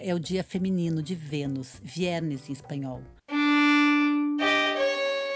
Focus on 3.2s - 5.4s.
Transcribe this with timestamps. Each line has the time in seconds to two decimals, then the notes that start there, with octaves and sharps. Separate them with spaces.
3.30 D4
4.40 G4 D#5
4.77 C#5